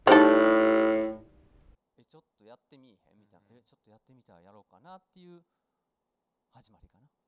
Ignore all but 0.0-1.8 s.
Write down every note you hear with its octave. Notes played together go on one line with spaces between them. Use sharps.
A2 G3 D#4 A4 C5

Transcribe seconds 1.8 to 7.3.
えちょっとやってみいへん？みたいな、えちょっとやってみたらやろうかなっていう始まりかな、